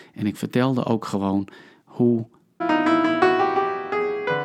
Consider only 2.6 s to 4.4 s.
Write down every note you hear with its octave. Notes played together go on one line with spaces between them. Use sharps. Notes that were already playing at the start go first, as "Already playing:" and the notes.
Already playing: F3 E4 F4
D#4
E4
E4
F#4
G4
G4
G#4
D3 B4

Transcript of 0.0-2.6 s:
En ik vertelde ook gewoon hoe